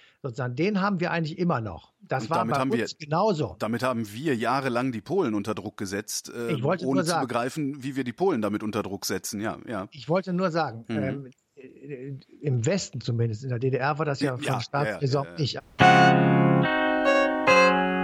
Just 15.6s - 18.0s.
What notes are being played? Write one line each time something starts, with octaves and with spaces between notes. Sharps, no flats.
C#3 F3 G#3 C4 F#4 F#5
C4 D#4 F#4
C#5
F#3 C#4 G#4 C5